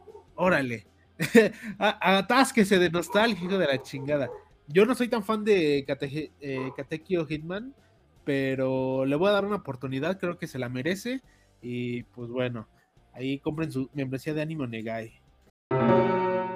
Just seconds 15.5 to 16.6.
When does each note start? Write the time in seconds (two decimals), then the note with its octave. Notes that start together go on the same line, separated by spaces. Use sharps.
15.71 C3
15.80 A#2
15.89 F#3